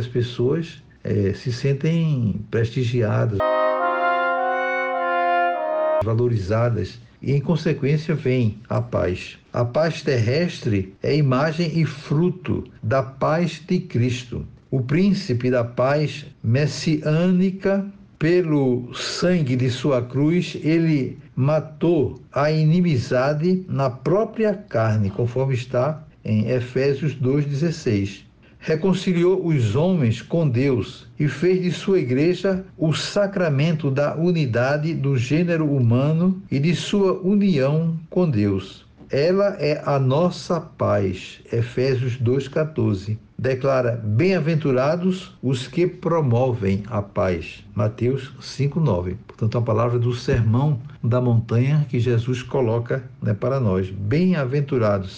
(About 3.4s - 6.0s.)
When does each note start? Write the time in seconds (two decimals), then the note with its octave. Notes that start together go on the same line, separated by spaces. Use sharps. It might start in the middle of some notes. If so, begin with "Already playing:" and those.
Already playing: C4 D#4 F#4 D#5
3.79 F4 F5
4.37 F#4 F#5
4.95 F4 F5
5.53 G#3 C#4 D#4 F4 D#5